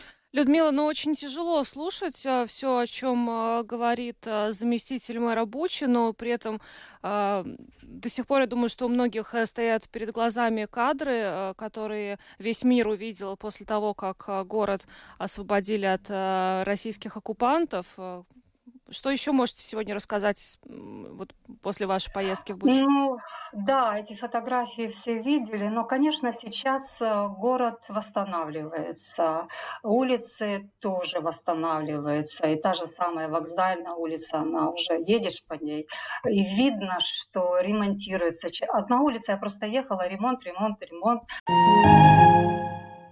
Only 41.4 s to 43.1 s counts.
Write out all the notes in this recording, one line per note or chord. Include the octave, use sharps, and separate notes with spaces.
F3 A#5
G#3
G#1 G#5
G#2
F3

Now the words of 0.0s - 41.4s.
Людмила, ну очень тяжело слушать э, все, о чем э, говорит э, заместитель мэра Бучи, но при этом до сих пор я думаю, что у многих стоят перед глазами кадры, которые весь мир увидел после того, как город освободили от российских оккупантов. Что еще можете сегодня рассказать вот после вашей поездки в Бучу? Ну, да, эти фотографии все видели, но, конечно, сейчас э, город восстанавливается, улицы тоже восстанавливаются, и та же самая вокзальная улица, она уже едешь по ней, и видно, что ремонтируется. Одна улица, я просто ехала, ремонт, ремонт, ремонт,